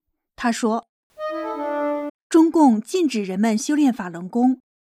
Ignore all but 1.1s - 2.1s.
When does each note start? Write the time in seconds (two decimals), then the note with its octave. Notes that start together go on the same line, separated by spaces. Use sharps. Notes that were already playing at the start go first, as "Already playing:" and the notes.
1.19 D#5
1.31 E4
1.43 A4
1.55 D4